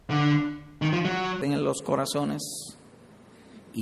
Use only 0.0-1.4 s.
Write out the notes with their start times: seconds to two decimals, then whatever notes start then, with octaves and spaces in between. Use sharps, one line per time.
0.10 D3
0.82 D#3
0.93 F3
1.05 F#3